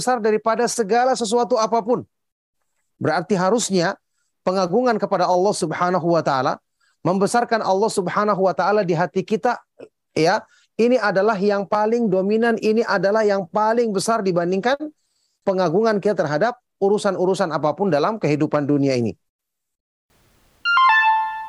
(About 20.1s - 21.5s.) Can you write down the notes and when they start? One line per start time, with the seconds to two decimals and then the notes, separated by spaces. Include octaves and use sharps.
20.65 F6
20.77 C6
20.89 A5